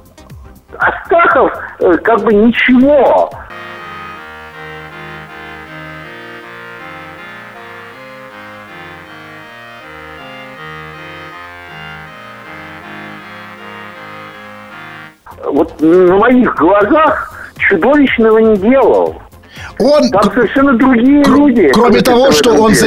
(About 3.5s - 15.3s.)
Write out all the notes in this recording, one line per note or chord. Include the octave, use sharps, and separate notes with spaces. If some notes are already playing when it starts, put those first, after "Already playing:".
Already playing: G#2 F3 A#3 D#5
F2 D#3 G#3
D#2 D#3 A#3
D#2 D#3 C4 A#4
D#2 D#3 G#3 F4
D#2 D#3 G#3 F4
D#2 D#3 C4 D#4
A#2 F3 A#3
A#2 F3 A#3
F2 D#3 C4 F4
A#2 F3 G#3 C4 F4
G#2 F3 A#3 F4
C3 G#3 C4 G#4
G#2 G#3 C4 D#4
F2 D#3 C4 F4
G#2 D#3 A#3 D#5
A#2 A#3
D#2 D#3 C4
C3 G#3 C4 F5
D#2 D#3 A#3 D#5
F2 D#3 C4 D#5
F2 F3 C4
D#2 D#3 G#3 F5
A#2 G#3 C4 D#5
F2 D#3 G#3 C5
G#2 D#3 G#3 C4 F4
G#2 F3 C4 G#4
G#2 F3 G#3 A#4
G#2 D#3 C4 G#4
G#2 G#3 C4
G#2 D#3 A#3 F4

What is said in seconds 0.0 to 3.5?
Астахов э, как бы ничего